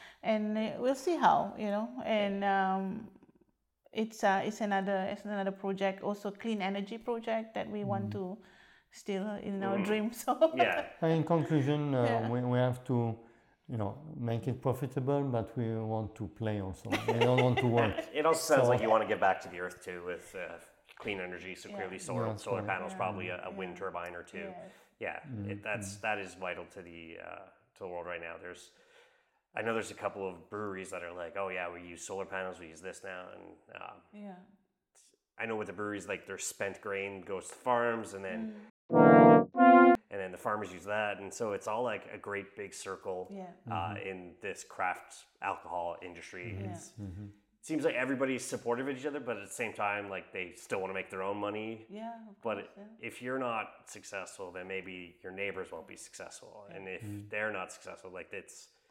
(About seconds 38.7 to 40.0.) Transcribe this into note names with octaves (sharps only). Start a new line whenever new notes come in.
F#2 B2 D3 E3 A#3
B3 C4 F4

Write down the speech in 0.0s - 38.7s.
and uh, we'll see how you know and um, it's uh, it's another it's another project also clean energy project that we want to still in our dreams. so Yeah. In conclusion, uh, Yeah. we, we have to, you know, make it profitable, but we want to play also. We don't want to work. It also sounds So- like you want to get back to the earth too with uh, clean energy. So clearly, solar Yeah, solar so- panels, probably a, a wind turbine or two. Yes. Yeah, it, that's that is vital to the uh, to the world right now. There's, I know there's a couple of breweries that are like, oh yeah, we use solar panels, we use this now, and um, yeah I know with the breweries, like their spent grain goes to farms, and then mm.